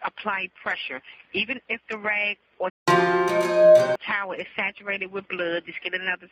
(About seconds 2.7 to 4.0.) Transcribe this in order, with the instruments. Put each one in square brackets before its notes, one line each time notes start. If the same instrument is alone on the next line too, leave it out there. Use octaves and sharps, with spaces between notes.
[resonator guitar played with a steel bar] F3 [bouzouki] F#4 G4 F5
[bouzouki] G#3 D#4
D#4 G#4 D#5
C3 F#3 C5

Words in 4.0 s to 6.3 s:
towel is saturated with blood, just get another